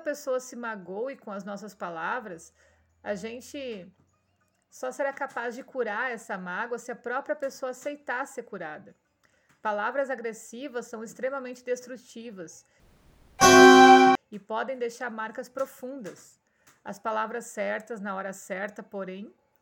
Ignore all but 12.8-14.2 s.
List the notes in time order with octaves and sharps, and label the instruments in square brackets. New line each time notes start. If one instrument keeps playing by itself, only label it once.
[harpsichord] C4 F#4 E5 [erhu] G5